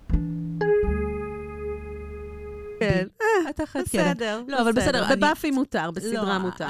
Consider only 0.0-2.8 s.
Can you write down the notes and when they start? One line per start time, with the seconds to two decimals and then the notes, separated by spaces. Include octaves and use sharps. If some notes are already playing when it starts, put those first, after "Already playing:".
0.09 E3 D4
0.61 G#4
0.83 D2 G3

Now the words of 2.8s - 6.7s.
כן, אתה חד קדם. בסדר. לא, אבל בסדר, אני- בבאפי מותר, בסדרה לא, מותר.